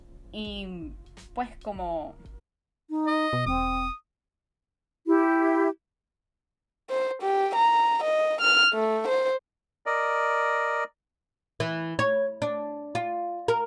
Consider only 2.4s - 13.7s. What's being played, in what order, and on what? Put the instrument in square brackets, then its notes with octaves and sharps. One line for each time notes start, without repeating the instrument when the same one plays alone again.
[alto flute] D#4
[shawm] D#5
[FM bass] B2
[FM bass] E1 [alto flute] C4 [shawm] D#6
[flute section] E4 G4
[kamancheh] C5
G4
A#5
D#5
F6
A3
C5
[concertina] A#4 D5 D#5
[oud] E3
C#5
D4
F4
A#4